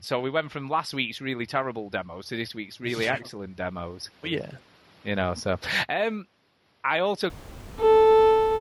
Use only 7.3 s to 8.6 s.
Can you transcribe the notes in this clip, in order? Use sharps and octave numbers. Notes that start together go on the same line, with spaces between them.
A4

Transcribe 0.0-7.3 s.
So we went from last week's really terrible demos to this week's really excellent demos. But yeah. You know, so um, I also